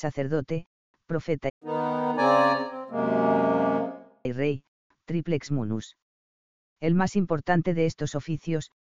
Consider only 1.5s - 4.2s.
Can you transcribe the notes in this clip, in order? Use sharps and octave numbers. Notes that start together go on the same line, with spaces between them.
D#3 B3 D#4
C#3 C4 D5 G#5 A#5
C4
F#2 C3 G#3 A#3